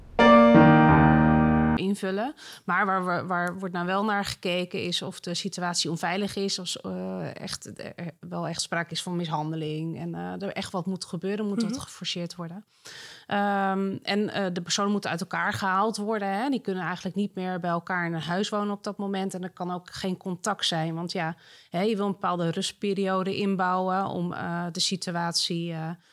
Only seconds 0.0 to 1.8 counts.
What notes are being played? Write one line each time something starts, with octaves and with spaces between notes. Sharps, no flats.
A#3 D5
D#3
D#2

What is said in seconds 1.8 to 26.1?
invullen. Maar waar, we, waar wordt nou wel naar gekeken is of de situatie onveilig is. Of eh, echt, er wel echt sprake is van mishandeling. En eh, er echt wat moet gebeuren, moet wat geforceerd worden. Ehm, en eh, de personen moeten uit elkaar gehaald worden. Hè? Die kunnen eigenlijk niet meer bij elkaar in een huis wonen op dat moment. En er kan ook geen contact zijn. Want ja, hè, je wil een bepaalde rustperiode inbouwen om eh, de situatie eh,